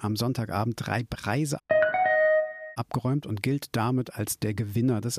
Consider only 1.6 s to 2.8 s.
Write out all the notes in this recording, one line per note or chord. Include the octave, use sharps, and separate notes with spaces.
D#5
F#6
F#5
D#5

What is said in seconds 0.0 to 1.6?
am Sonntagabend drei Preise